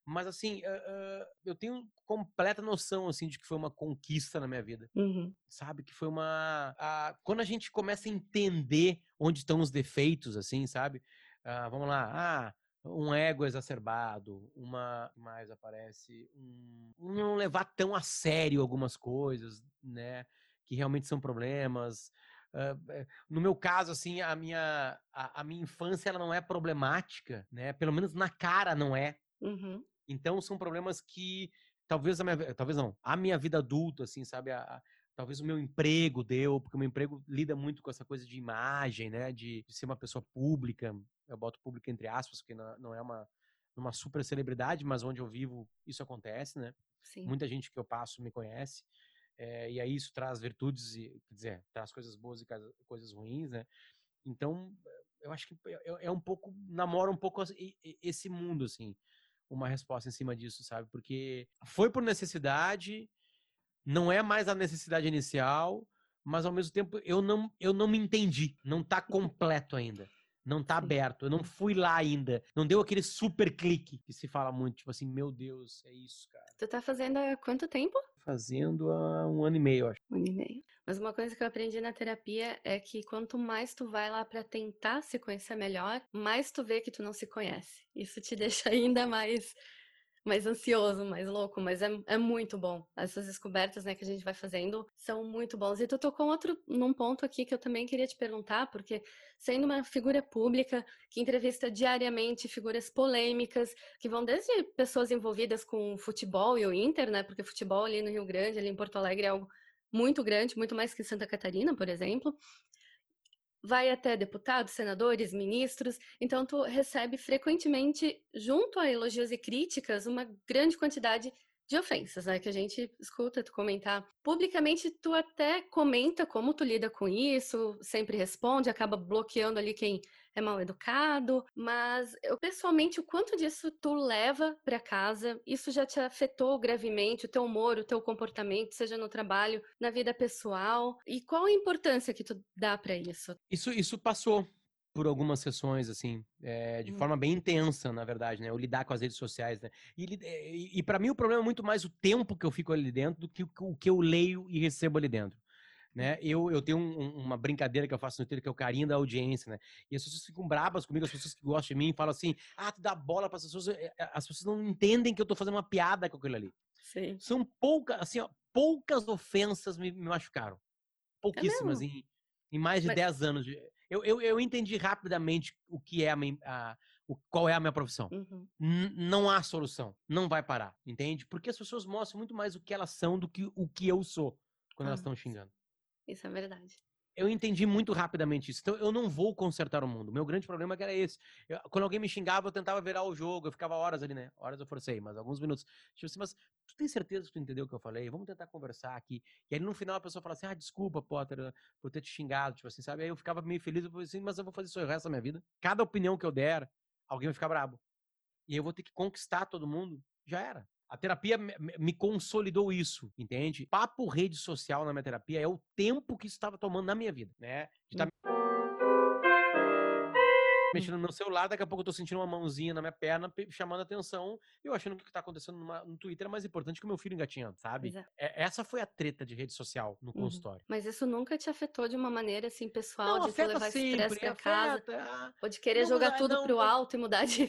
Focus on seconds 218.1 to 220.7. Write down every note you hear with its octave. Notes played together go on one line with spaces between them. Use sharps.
F#3 A#3 B3 G4
G#3 C4 G4 B4
F4 C5
E3 G3 D4 E4 A#4 D#5
B4 C5 B5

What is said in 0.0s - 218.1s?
Mas assim, uh, uh, eu tenho completa noção assim de que foi uma conquista na minha vida, uhum. sabe? Que foi uma uh, quando a gente começa a entender onde estão os defeitos, assim, sabe? vamos lá, ah um ego exacerbado, uma mais aparece um, um não levar tão a sério algumas coisas, né? Que realmente são problemas. Uh, no meu caso, assim, a minha, a, a, minha infância ela não é problemática, né? Pelo menos na cara não é. Uhum. Então são problemas que talvez a minha, talvez não, a minha vida adulta, assim, sabe, a, talvez o meu emprego deu, porque o meu emprego lida muito com essa coisa de imagem, né? De, de ser uma pessoa pública. Eu boto pública entre aspas, porque não, não é uma, uma super celebridade, mas onde eu vivo isso acontece, né? Sim. Muita gente que eu passo me conhece. É, e aí isso traz virtudes, e, quer dizer, traz coisas boas e coisas ruins, né? Então, eu acho que é, é um pouco, namora um pouco esse mundo, assim, uma resposta em cima disso, sabe? Porque foi por necessidade, não é mais a necessidade inicial, mas ao mesmo tempo eu não, eu não me entendi, não está completo ainda. Não tá Sim. aberto. Eu não fui lá ainda. Não deu aquele super clique que se fala muito. Tipo assim, meu Deus, é isso, cara. Tu tá fazendo há quanto tempo? Fazendo há um ano e meio, acho. Um ano e meio. Mas uma coisa que eu aprendi na terapia é que quanto mais tu vai lá para tentar se conhecer melhor, mais tu vê que tu não se conhece. Isso te deixa ainda mais mais ansioso, mais louco, mas é, é muito bom. Essas descobertas, né, que a gente vai fazendo são muito bons. E tu tocou outro num ponto aqui que eu também queria te perguntar, porque sendo uma figura pública que entrevista diariamente figuras polêmicas, que vão desde pessoas envolvidas com futebol e o Inter, né, porque futebol ali no Rio Grande, ali em Porto Alegre é algo muito grande, muito mais que Santa Catarina, por exemplo, vai até deputados, senadores, ministros, então tu recebe frequentemente, junto a elogios e críticas, uma grande quantidade de ofensas, né? Que a gente escuta tu comentar. Publicamente, tu até comenta como tu lida com isso, sempre responde, acaba bloqueando ali quem é mal educado, mas eu pessoalmente, o quanto disso tu leva para casa, isso já te afetou gravemente, o teu humor, o teu comportamento, seja no trabalho, na vida pessoal, e qual a importância que tu dá para isso? Isso, isso passou por algumas sessões, assim, é, de hum. forma bem intensa, na verdade, né? Eu lidar com as redes sociais, né? E, e, e para mim o problema é muito mais o tempo que eu fico ali dentro do que o que eu leio e recebo ali dentro. Né? Eu, eu tenho um, uma brincadeira que eu faço no Twitter que é o carinho da audiência, né? E as pessoas ficam brabas comigo, as pessoas que gostam de mim falam assim: ah, tu dá bola para as pessoas. Eh, eh, as pessoas não entendem que eu tô fazendo uma piada com aquilo ali. Sim. São poucas, assim, ó, poucas ofensas me, me machucaram. Pouquíssimas, é em, em mais de Mas... 10 anos. De, eu, eu, eu entendi rapidamente o que é a, a o, qual é a minha profissão. Uhum. Não há solução. Não vai parar, entende? Porque as pessoas mostram muito mais o que elas são do que o que eu sou quando ah, elas estão xingando. Isso é verdade. Eu entendi muito rapidamente isso. Então, eu não vou consertar o mundo. Meu grande problema era esse. Eu, quando alguém me xingava, eu tentava virar o jogo. Eu ficava horas ali, né? Horas eu forcei, mas alguns minutos. Tipo assim, mas tu tem certeza que tu entendeu o que eu falei? Vamos tentar conversar aqui. E aí, no final, a pessoa fala assim, ah, desculpa, Potter, por ter te xingado. Tipo assim, sabe? Aí eu ficava meio feliz. Eu falei assim, mas eu vou fazer isso o resto da minha vida. Cada opinião que eu der, alguém vai ficar brabo. E eu vou ter que conquistar todo mundo. Já era. A terapia me consolidou isso, entende? Papo rede social na minha terapia é o tempo que isso estava tomando na minha vida, né? De estar tá uhum.